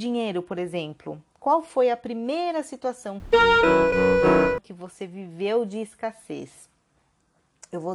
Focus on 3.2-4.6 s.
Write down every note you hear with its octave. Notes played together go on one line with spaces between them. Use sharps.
F#2 A#4
D#3 F#3 C#4 E4 B4
F#2 B4
D#3 F#3 C#4 E4